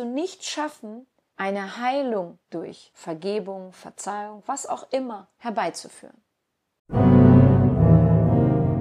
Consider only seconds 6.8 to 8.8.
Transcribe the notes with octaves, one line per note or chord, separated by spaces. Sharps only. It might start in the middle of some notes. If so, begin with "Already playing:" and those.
G1 G2 C3 F#3 A3 B3
A1 D#2 E3
F#2 C3 D#3 A#3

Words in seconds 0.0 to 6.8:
nicht schaffen, eine Heilung durch Vergebung, Verzeihung, was auch immer herbeizuführen.